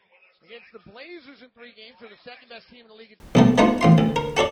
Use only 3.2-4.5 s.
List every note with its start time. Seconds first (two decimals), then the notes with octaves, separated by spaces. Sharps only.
3.35 A#1 B2 A3
3.58 A3 B3 D#4 F4 F#4
3.81 A1 F4 C6
3.98 D2
4.16 A#4
4.37 F#4 A4 C#5 D5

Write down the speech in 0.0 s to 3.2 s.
Against the Blazers in three games, they're the second best team in the league at